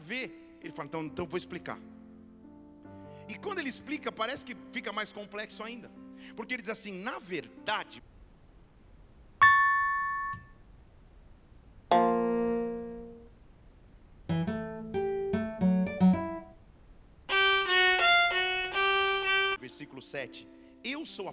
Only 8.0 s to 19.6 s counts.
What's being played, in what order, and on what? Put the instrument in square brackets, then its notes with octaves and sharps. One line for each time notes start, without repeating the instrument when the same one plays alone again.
[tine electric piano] C#6 A6
[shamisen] F3 [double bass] A#3
[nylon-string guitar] E3
A3
G4
A3
F#3
D5
F#3
E4
[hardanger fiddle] G4
F#4
F5
F#4
G4
G4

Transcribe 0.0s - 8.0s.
ver. Ele falou, então, então vou explicar. E quando ele explica, parece que fica mais complexo ainda. Porque ele diz assim: na verdade,